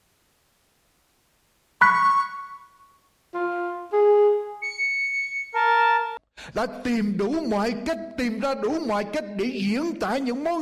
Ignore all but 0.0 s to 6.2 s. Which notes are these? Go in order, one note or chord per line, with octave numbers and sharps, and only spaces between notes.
B5 C#6 F#6 B6
F4
G#4
C#7
A#4 A5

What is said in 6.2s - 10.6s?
đã tìm đủ mọi cách tìm ra đủ mọi cách để diễn tả những món